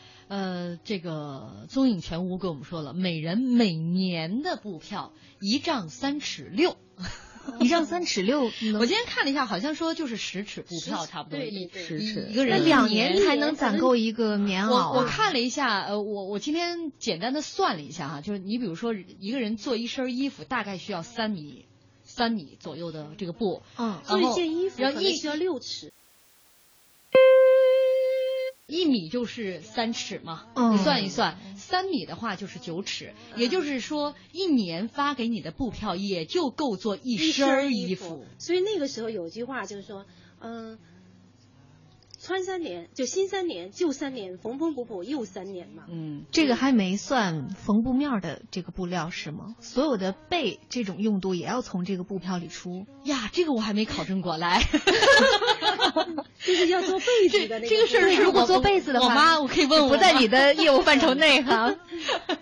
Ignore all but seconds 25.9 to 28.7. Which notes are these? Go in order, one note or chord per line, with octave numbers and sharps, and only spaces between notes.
C5